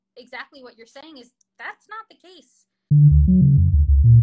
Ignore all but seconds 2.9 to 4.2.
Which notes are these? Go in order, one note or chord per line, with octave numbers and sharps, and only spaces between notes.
D3
D2
F#3
C#3
F2
D2
C#2
A#2